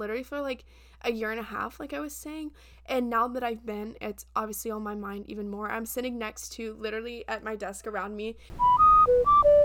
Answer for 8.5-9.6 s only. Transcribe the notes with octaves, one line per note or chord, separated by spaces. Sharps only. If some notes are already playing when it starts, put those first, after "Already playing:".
B5
D#6
B4
D6
D5